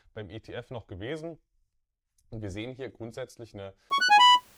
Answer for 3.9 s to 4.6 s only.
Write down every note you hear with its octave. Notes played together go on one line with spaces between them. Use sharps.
C#6
F#6
G#5
B5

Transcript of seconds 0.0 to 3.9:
beim ETF noch gewesen. Und wir sehen hier grundsätzlich eine,